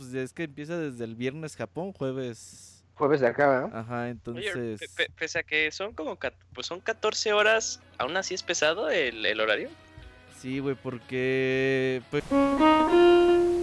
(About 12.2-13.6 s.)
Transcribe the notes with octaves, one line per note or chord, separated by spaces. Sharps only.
C#4
D#4
F4